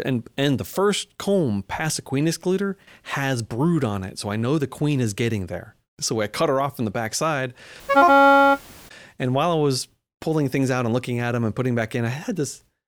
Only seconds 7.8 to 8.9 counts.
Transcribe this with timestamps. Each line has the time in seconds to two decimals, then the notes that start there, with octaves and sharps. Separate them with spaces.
7.89 C#5
7.95 C#4
8.01 F4
8.08 C#4